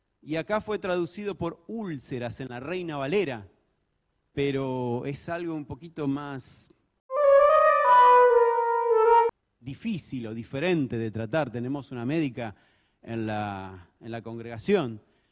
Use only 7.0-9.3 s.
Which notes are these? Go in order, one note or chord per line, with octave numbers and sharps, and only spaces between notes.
C5
D5
C#5
D5
D#5
D#5
D5
B4
A#4
A4
A#4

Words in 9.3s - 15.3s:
difícil o diferente de tratar. Tenemos una médica en la, en la congregación,